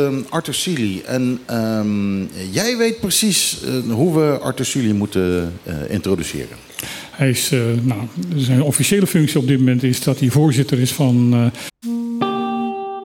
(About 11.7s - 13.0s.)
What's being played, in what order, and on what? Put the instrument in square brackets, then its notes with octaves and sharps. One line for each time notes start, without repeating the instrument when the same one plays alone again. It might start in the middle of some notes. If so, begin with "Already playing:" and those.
[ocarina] A#3
[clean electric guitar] G4